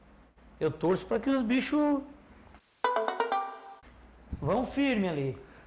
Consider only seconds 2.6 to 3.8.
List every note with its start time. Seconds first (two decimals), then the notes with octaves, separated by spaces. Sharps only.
2.84 B4
2.96 A3
3.08 F#4
3.20 A#4
3.32 G4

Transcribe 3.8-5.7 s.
vão firme ali.